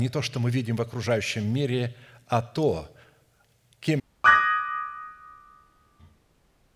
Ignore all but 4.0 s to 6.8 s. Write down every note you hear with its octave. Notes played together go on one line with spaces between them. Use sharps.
D6 D#6 F#6 G#6 A#6